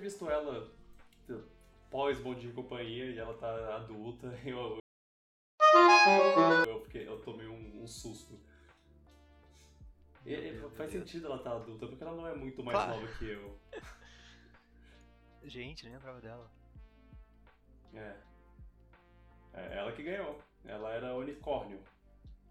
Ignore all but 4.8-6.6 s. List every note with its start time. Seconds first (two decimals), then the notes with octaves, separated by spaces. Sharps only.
5.61 D#5
5.75 F4
5.88 G#5
6.05 G3
6.19 C#5
6.36 E3
6.50 B4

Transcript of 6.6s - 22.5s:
eu, fiquei, eu tomei um, um susto. E, e faz sentido ela estar adulta, porque ela não é muito mais Claro. nova que eu. Gente, nem lembrava dela. É. É ela que ganhou. Ela era unicórnio.